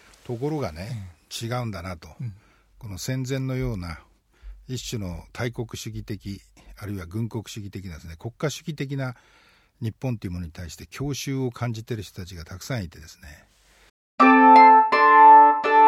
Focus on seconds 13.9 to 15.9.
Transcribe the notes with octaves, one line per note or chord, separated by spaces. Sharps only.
C4 A4 D6
C6
D4 A4 C6
D4 A4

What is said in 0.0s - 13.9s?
うん、ところがね、うん、違うんだなと、うん。この戦前のような一種の大国主義的、あるいは軍国主義的なですね、国家主義的な日本というものに対して郷愁を感じている人たちがたくさんいてですね、